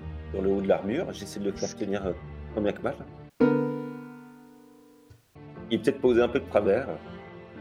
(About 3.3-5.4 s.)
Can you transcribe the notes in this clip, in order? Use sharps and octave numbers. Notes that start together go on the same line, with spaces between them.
D3 B3 A#4